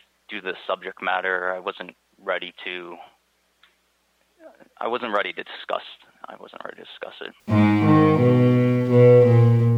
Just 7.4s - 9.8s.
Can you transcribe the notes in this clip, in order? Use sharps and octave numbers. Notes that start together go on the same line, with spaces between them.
G#2 G#3
D#3
B2
B2
A#2